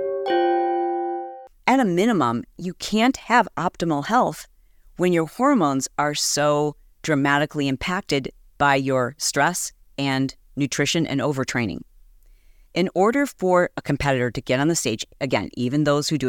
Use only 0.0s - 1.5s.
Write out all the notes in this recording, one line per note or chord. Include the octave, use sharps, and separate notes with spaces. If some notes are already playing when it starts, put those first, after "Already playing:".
Already playing: G4 C#5
F4 C5 G5